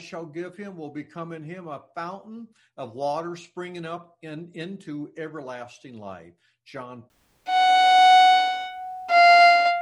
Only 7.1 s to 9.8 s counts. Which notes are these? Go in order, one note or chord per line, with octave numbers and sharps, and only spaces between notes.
F#5
F5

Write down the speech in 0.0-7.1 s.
shall give him will become in him a fountain of water springing up in, into everlasting life. John